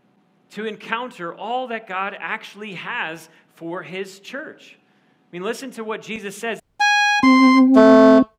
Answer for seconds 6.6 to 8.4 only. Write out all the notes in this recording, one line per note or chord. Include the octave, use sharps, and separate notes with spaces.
G#5
C4 C6
A3